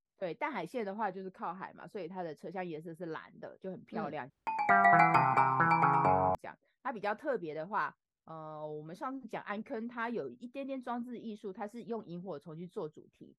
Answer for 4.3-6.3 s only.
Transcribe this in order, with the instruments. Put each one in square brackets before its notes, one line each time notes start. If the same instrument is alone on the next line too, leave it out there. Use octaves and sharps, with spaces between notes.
[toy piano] A5
G#5
[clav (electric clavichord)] G3 [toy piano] F5 G5
[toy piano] F5 G5
[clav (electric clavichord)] E3
[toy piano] F#5 G#5
[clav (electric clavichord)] C3 [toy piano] G5 A5
[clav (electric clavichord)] C3 [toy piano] G#5 A#5
[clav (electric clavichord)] E3
[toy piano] G#5 A#5
[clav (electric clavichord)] C#3 [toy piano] G5 A5
[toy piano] G#5 A#5
[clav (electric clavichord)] F#2 [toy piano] G#5 A#5